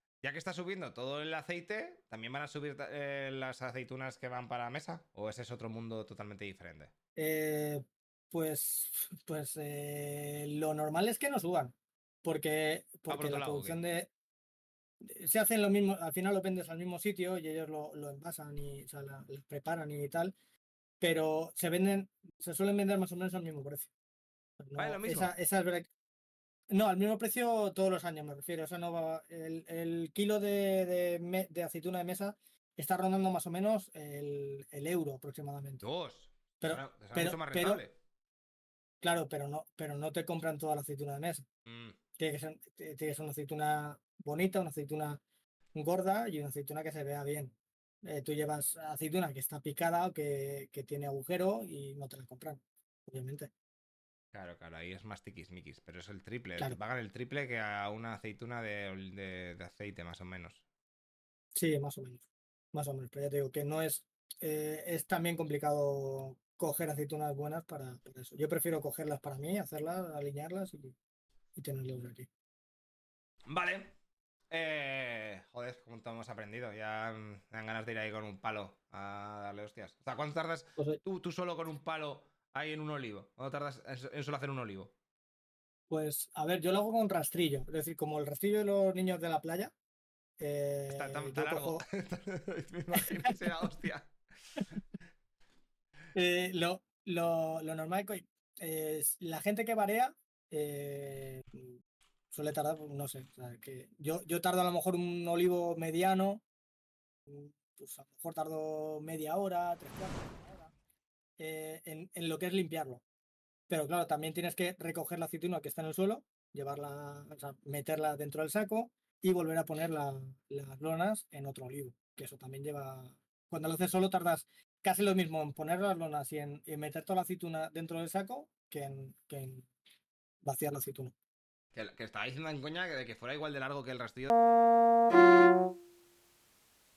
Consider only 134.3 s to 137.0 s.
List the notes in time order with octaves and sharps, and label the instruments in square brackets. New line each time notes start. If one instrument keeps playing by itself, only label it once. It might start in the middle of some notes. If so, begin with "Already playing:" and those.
Already playing: [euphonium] A#3
[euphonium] F#3 [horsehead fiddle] F4